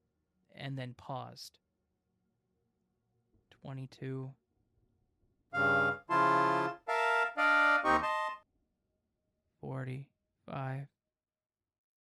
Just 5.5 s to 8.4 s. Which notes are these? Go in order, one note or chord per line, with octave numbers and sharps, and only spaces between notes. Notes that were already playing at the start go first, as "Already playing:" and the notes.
G2 C#3 F5
C#3 F3 E4 F4 A5 C6
A#4 E5 F5 A5
D4 D5 D#5 F5
D#2 C4 D#4 G4 D#5 C#6
D#5 A5 C6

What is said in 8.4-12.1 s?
45,